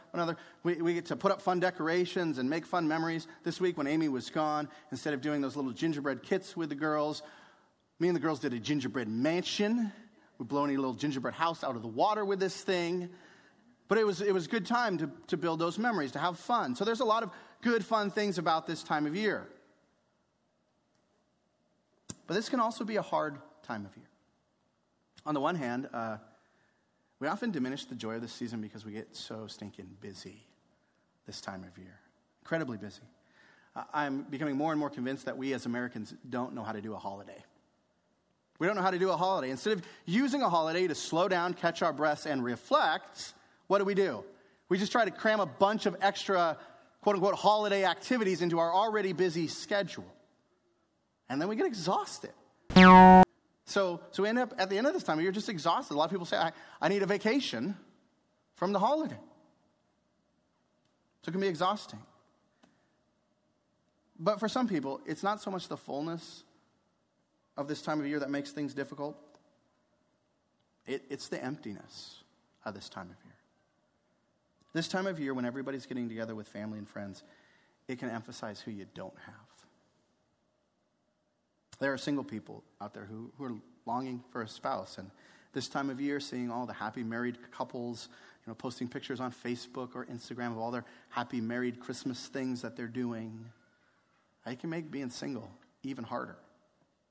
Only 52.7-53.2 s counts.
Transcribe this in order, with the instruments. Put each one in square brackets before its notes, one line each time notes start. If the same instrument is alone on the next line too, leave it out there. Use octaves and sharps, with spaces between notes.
[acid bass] F#3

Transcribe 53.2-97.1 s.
So, so we end up at the end of this time, you're just exhausted. A lot of people say, I, I need a vacation from the holiday. So it can be exhausting. But for some people, it's not so much the fullness of this time of year that makes things difficult? It, it's the emptiness of this time of year. This time of year, when everybody's getting together with family and friends, it can emphasize who you don't have. There are single people out there who, who are longing for a spouse. And this time of year, seeing all the happy married couples, you know, posting pictures on Facebook or Instagram of all their happy married Christmas things that they're doing, it can make being single even harder.